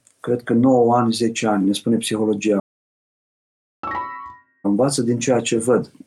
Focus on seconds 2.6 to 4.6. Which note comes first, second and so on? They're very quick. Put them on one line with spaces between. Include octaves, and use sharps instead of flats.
E6 C#6 A#6 B5